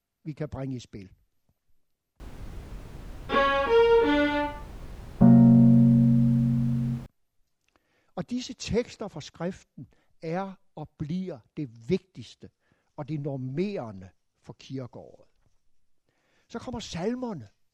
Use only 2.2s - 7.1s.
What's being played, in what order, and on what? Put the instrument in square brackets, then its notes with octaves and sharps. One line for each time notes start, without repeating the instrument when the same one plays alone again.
[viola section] C#4
A#4
D4
[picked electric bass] C3 F#3 A#3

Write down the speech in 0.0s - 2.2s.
vi kan bringe i spil.